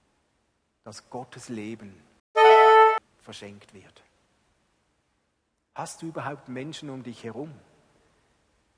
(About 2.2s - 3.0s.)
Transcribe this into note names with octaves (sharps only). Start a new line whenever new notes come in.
A4 D#5
F#5
E5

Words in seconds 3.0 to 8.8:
verschenkt wird? Hast du überhaupt Menschen um dich herum,